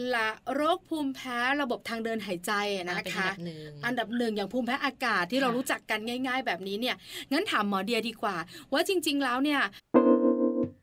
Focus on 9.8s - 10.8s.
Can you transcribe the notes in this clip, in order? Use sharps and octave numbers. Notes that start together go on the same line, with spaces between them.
B3 C#4 D4 E4 A#4 C5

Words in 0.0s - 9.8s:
ละโรคภูมิแพ้ระบบทางเดินหายใจอะอ่านะเป็นอันคะดับหนึ่งอันดับหนึ่งอย่างภูมิแพ้อากาศที่เราค่ะรู้จักกันง่าย ๆ แบบนี้เนี่ยงั้นถามหมอเดียดีกว่าว่าจริง ๆ แล้วเนี่ย